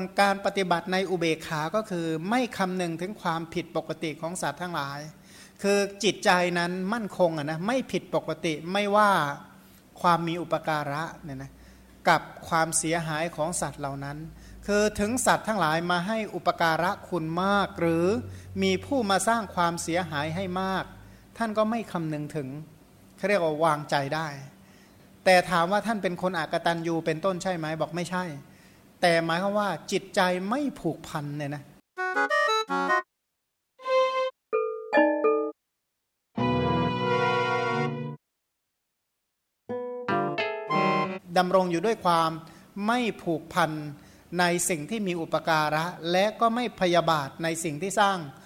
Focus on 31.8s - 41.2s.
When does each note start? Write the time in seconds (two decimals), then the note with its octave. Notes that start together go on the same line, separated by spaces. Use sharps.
31.98 F#4
32.15 C#4 G#4 B4
32.30 D5 D#5
32.48 A4 E6
32.69 F#3 C#4
32.88 F4 F#4 D#5
33.85 C5
34.53 A4 B4
34.93 D#4 D5 D#5 G#5
35.24 A4
36.37 B1 E2 A2 D3 F#3 A#3 B4
37.00 F#4 A#4 F5
37.68 D3 A#3
39.69 B3
40.08 D3 G3 F4
40.38 G#4 A4 E5
40.70 D#3 F#3 G3 C6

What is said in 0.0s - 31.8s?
การปฏิบัติในอุเบกขาก็คือไม่คำนึงถึงความผิดปกติของสัตว์ทั้งหลายคือจิตใจนั้นมั่นคงอะนะไม่ผิดปกติไม่ว่าความมีอุปการะเนี่ยนะกับความเสียหายของสัตว์เหล่านั้นคือถึงสัตว์ทั้งหลายมาให้อุปการะคุณมาก หรือมีผู้มาสร้างความเสียหายให้มากท่านก็ไม่คำนึงถึงเขาเรียกว่าวางใจได้แต่ถามว่าท่านเป็นคนอากตันยูเป็นต้นใช่ไหมบอกไม่ใช่แต่หมายความว่าจิตใจไม่ผูกพันเนี่ยนะ